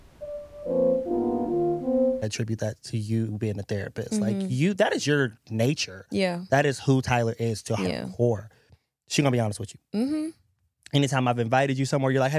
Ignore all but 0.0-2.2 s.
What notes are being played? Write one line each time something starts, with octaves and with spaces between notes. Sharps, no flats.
D5
F3 A#3 C4 C#4 B4 C5
G2 A#3 B3 D#4 F4
D#2 F4
B3 C4